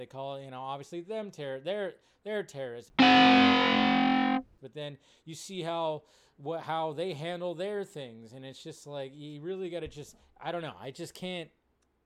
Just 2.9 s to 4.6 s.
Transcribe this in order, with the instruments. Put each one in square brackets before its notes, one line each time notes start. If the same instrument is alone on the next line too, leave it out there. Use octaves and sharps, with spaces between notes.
[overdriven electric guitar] C4 F#5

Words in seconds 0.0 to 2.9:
They call you know, obviously them terror. They're they're terrorists.